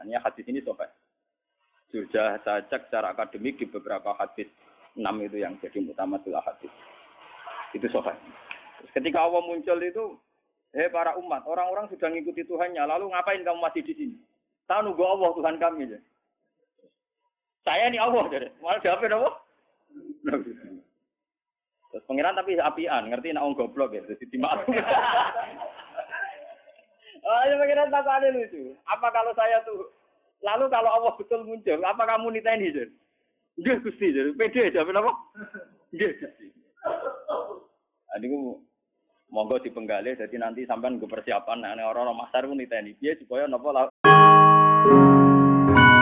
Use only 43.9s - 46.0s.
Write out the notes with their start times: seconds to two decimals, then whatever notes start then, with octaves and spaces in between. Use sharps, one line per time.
44.04 D#3 G#3 C#6 G#6 D#7 F#7
44.85 G#3
44.90 C#3 F#3
45.68 G#2
45.75 B2 B5 F#6 C#7 F#7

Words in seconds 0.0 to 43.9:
Ini hadis ini sobat. Sudah saya cek secara akademik di beberapa hadis enam itu yang jadi mutamatul hadis. Itu sobat. ketika Allah muncul itu, eh para umat, orang-orang sudah mengikuti Tuhannya, lalu ngapain kamu masih di sini? Tahu nunggu Allah Tuhan kami aja. Saya ini Allah jadi. Malah jawabnya apa? Terus pengiran tapi apian, ngerti nak wong goblok ya, jadi dimaaf. oh, ya pengiran tak ada lucu. Apa kalau saya tuh lalu kalau Allah betul muncul, apa kamu niteni jadi? Nggih Gusti, jadi pede aja apa? Nggih Gusti. Adiku monggo dipenggali jadi nanti sampean gue persiapan nah orang-orang masar pun niteni piye supaya napa